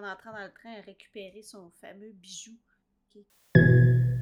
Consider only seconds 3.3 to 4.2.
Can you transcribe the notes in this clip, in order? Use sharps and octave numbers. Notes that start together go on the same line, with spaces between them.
G#1 B2 E3 G#6